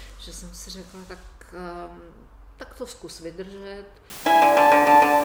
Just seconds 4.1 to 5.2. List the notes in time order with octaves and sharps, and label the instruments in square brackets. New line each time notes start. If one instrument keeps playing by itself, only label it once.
[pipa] E4 [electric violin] G#5
[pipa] D3
[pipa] D3 [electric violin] A5
[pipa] D3
[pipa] D3 [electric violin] A5
[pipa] D3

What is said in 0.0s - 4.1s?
že jsem si řekla, tak, um, tak to zkus vydržet,